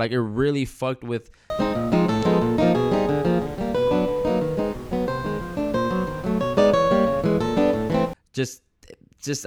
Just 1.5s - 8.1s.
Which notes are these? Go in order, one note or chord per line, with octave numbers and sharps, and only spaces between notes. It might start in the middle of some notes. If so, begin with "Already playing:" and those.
Already playing: D#5
G#3 C4 D#4
A#2
F3 G#3 C4 D#4
A2 A4
F3 G#3 B3 D#4
A#2
F3 A#3 D#4
B2 G#4
G3 C4 D#4
D3
F3 A#3
D3
G3 A#3
B2 B4
F#3 B3 D4
D3
F#3 A#3 D#4
D#3
G#3 C4 D#4
B2
F#3 B3
C3 C5
D#3 G#3
F3
A3 D4
A#2 C5
F#3 B3
D#3
F#3 A3
B2 C#5
G#3 B3 D#4 D5
E3 C#5
G3 A#3
C#3
E3 G#3
A#2 A4
G3 B3 D4
A2
E3 A3 C4